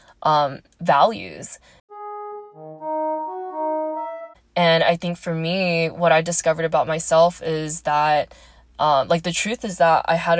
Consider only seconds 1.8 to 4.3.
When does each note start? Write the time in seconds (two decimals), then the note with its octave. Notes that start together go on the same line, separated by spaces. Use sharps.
1.91 G#4
2.54 D#3
2.80 D#4
3.27 F#4
3.52 D#4
3.96 E5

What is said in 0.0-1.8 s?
um values.